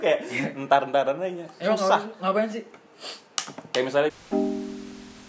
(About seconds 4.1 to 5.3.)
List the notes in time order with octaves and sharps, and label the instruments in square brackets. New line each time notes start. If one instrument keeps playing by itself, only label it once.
[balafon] G#3 B3 D4 G4 D#5 G5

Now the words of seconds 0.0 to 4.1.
kayak entar-entaran aja Emang susah ngapain, ngapain sih? kayak misalnya